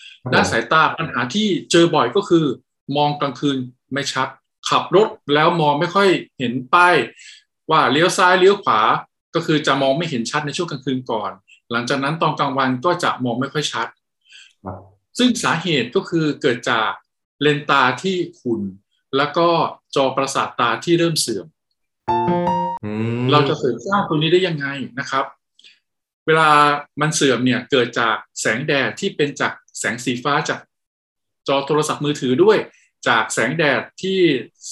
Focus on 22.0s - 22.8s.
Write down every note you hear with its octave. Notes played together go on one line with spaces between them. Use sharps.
A#2 A5
F3
F3 A#5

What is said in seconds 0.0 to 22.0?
ด้านสายตาปัญหาที่เจอบ่อยก็คือมองกลางคืนไม่ชัดขับรถแล้วมองไม่ค่อยเห็นป้ายว่าเลี้ยวซ้ายเลี้ยวขวาก็คือจะมองไม่เห็นชัดในช่วงกลางคืนก่อนหลังจากนั้นตอนกลางวันก็จะมองไม่ค่อยชัดซึ่งสาเหตุก็คือเกิดจากเลนตาที่ขุ่นแล้วก็จอประสาทตาที่เริ่มเสื่อม